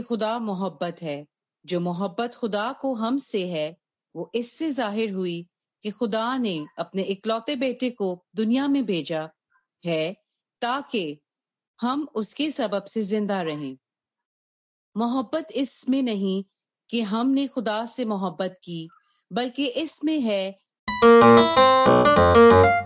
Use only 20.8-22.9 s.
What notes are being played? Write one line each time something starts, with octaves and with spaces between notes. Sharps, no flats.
B5
A#3
A#2
E4
C4
B1
D4
F2
A#3
F#2
F5